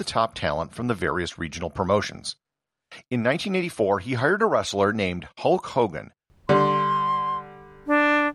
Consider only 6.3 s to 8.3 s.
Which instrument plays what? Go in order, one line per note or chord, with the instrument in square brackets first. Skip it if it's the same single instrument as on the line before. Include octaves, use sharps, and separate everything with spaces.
[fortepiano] D3 G3 [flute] C6
[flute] D4